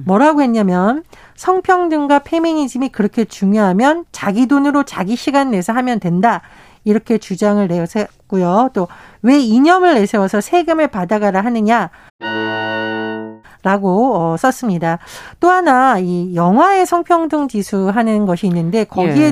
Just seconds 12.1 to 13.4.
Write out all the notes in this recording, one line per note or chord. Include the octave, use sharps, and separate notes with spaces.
A2 A#5 F#6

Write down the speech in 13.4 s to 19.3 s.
라고 어, 썼습니다. 또 하나 이 영화의 성평등 지수 하는 것이 있는데 거기에 예.